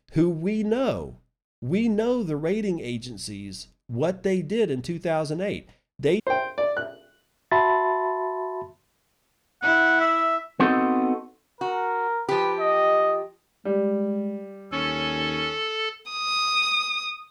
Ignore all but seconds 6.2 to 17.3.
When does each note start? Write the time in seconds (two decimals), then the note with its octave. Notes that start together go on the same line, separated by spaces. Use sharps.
6.27 C5 G5
6.58 D5
6.77 F#6
7.51 F#4 E5 A5 B5 C6 A6
9.62 E4 F#5
10.00 E5
10.60 B3 C4 D#4 F#4 A4 D#5
11.61 F#4 A#4
12.29 F3 G4 B4
12.60 D#5
13.65 G3 G#3
14.72 D#2 C#4 A4
16.12 D#6